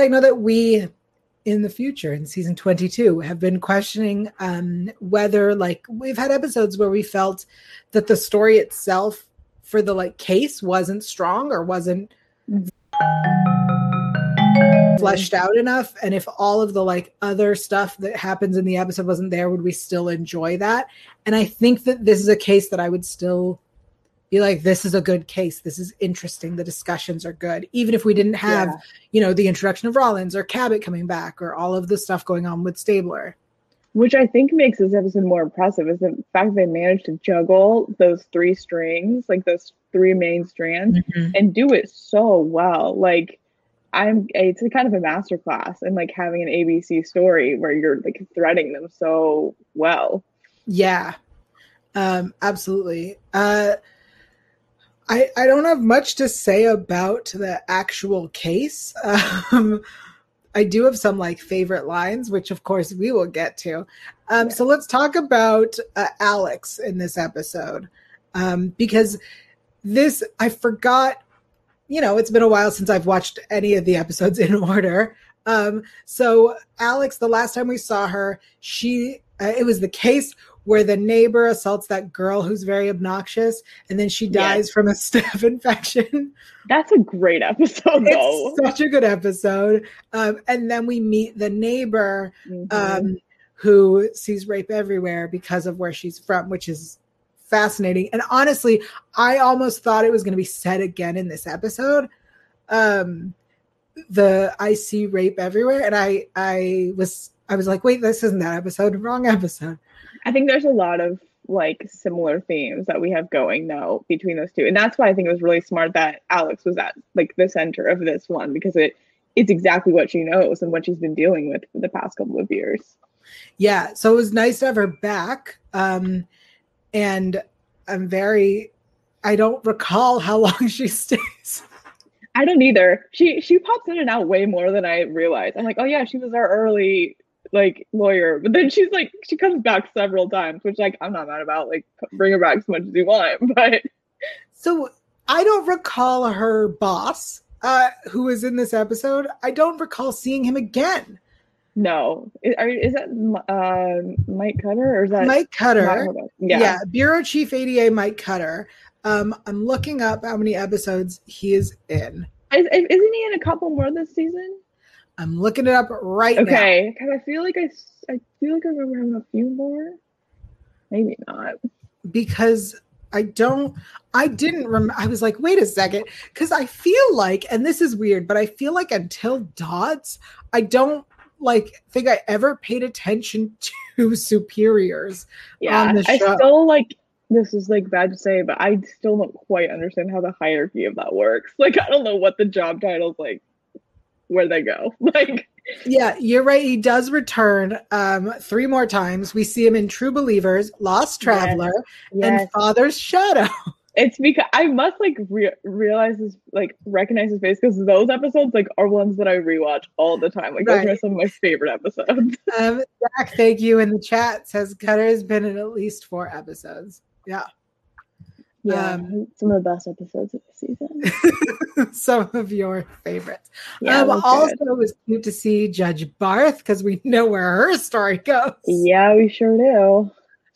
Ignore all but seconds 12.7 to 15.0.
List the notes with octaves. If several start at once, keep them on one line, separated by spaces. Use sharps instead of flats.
G#5
D#3 G5
F#3
C3
C3
C3
D#3
G#3 G5
C#5
E3
D#5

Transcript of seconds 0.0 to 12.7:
I know that we in the future in season 22 have been questioning um, whether like we've had episodes where we felt that the story itself for the like case wasn't strong or wasn't Mhm.